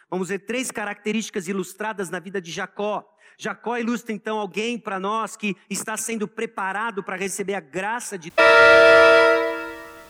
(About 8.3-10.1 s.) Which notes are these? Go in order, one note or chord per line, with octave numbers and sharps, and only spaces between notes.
E4 A#4 D5 E5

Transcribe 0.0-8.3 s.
Vamos ver três características ilustradas na vida de Jacó. Jacó ilustra então alguém para nós que está sendo preparado para receber a graça de